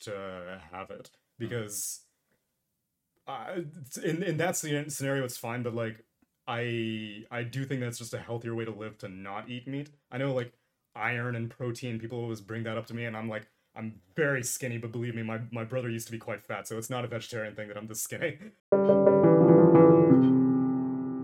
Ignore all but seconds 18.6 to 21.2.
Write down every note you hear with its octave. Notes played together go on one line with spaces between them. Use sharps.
G3
G3
G3
E3
F3
E3
F3
E3
C3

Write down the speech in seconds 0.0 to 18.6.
to have it because I, in in that scenario it's fine, but like I I do think that's just a healthier way to live to not eat meat. I know like iron and protein, people always bring that up to me, and I'm like I'm very skinny, but believe me, my my brother used to be quite fat, so it's not a vegetarian thing that I'm this skinny.